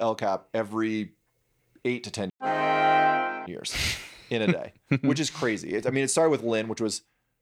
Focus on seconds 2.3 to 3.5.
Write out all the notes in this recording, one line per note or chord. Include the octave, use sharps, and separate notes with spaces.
D#3 G#3 C4 F4 E5 G5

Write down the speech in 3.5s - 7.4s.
years in a day, which is crazy. It, I mean, it started with Lynn, which was